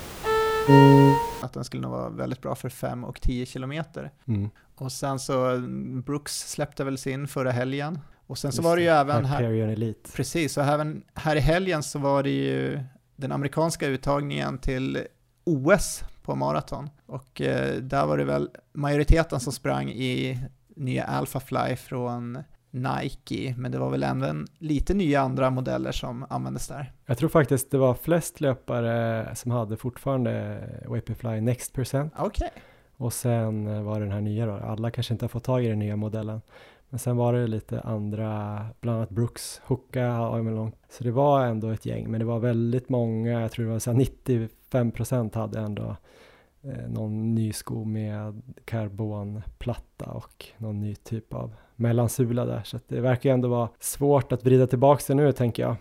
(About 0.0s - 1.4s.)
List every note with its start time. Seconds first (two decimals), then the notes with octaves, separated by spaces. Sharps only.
0.24 A4
0.68 C#3 A#4